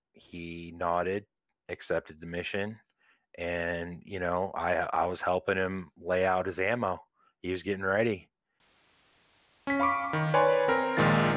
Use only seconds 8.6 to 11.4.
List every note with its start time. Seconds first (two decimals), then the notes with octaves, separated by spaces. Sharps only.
9.67 C#4 B6
9.80 F5 B5 C#6 D6
10.13 D#3
10.34 B4 C#5 D5 G#5 B5 C6
10.68 C4 A#4
10.97 A#1 A#2 D#3 G#3 F4 A6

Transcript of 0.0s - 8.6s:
he nodded, accepted the mission. And, you know, I, I was helping him lay out his ammo. He was getting ready.